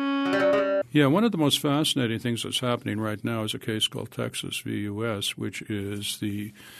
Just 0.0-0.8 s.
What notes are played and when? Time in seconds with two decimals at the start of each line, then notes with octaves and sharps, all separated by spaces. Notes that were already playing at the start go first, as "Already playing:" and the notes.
Already playing: C#4
0.25 F#3
0.33 G3
0.40 F#3
0.53 G#3
0.58 G3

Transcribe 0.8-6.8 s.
Yeah, one of the most fascinating things that's happening right now is a case called Texas v. U.S., which is the